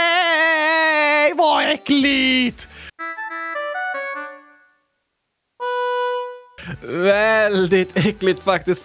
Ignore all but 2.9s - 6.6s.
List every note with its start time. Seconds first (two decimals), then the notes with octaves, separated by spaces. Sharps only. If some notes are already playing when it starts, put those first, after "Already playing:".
2.99 E4
3.17 A5
3.30 E4
3.55 D5
3.75 F#5
3.94 C#5
4.15 D4
5.61 B4